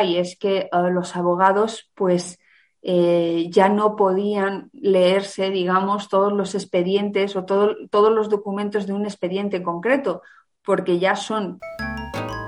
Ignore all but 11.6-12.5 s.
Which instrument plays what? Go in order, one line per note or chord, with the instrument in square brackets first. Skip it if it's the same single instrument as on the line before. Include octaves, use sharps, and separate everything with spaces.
[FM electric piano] E5 C#7
[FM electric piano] C#2 B3 [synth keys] A3 [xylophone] G5 G#6
[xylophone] A#5
[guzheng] A2 G3 D#4 [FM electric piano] B3 [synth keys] C#5
[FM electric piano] A1 [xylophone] B5 C6 G#6